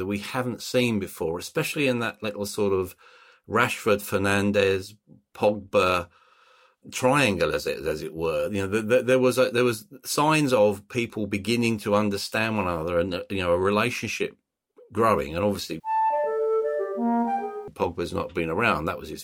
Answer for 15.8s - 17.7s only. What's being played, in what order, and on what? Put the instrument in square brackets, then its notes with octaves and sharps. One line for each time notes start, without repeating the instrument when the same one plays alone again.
[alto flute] A5
D5
A4
D5
G4
A#3
G5
G#4